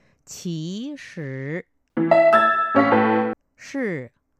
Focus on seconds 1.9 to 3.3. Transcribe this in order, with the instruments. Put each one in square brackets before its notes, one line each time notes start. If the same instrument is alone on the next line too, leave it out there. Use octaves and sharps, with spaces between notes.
[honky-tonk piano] E3
E5
E6 G#6 A6
A1 C#4 F5 B6
A2 B4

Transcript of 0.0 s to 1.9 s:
其实